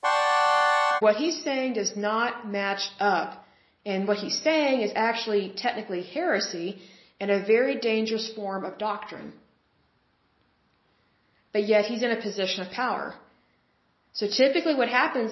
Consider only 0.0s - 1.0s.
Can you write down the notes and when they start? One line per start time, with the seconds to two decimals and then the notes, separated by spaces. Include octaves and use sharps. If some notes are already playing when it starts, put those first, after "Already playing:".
0.04 D5 F#5 G5 A5 C6 C#6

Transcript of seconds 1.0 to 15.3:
what he's saying does not match up. And what he's saying is actually technically heresy and a very dangerous form of doctrine. But yet he's in a position of power. So typically what happens